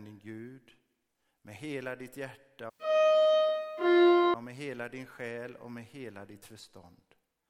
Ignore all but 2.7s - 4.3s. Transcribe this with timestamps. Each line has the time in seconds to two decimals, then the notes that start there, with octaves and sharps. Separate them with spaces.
2.83 D#5
3.79 F4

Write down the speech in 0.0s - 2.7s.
din Gud med hela ditt hjärta